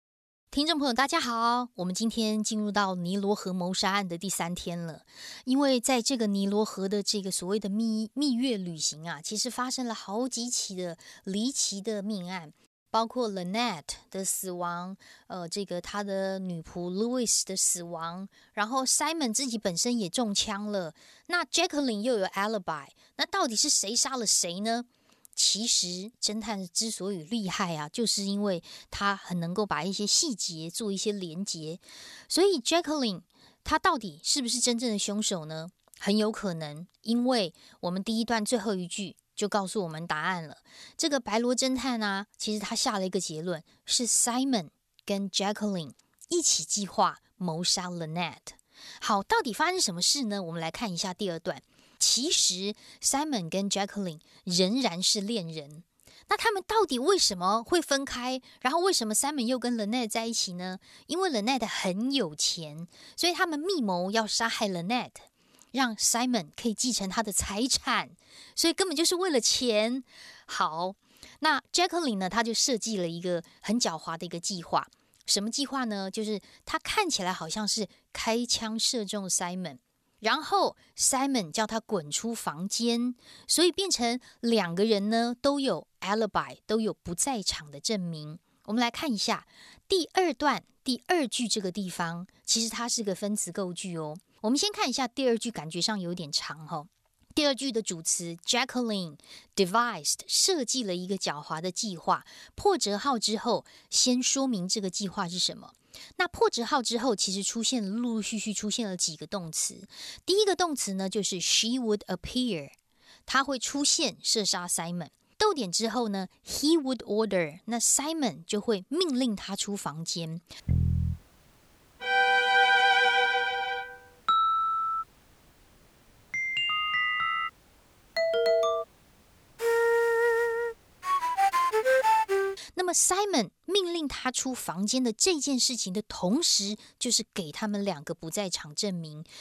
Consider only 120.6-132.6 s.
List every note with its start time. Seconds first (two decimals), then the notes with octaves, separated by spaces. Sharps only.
120.69 E1
122.03 B4 G5
124.29 E6
126.34 C7
126.57 F7
126.69 D#6
126.94 B6
127.20 E6
128.17 E5
128.34 A#4
128.46 E5
128.63 D6
129.61 A#4
131.04 C#6
131.21 B5
131.37 G5
131.53 C6
131.73 A4
131.84 C5
132.03 A5
132.29 G4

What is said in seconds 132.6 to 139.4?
那么 Simon 命令他出房间的这件事情的同时，就是给他们两个不在场证明。